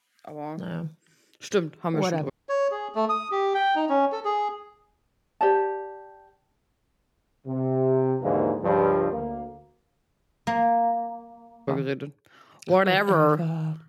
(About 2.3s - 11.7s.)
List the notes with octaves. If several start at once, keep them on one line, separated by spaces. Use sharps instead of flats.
C#5
G#4
A3
D#6
G4
G5
D#4
C#4
A4
G#4
G4 C5 D5 A5
C3
D#2 G#2 D3 E3 F3 A#3
C#2 G2 F3
D2 A#3
A#3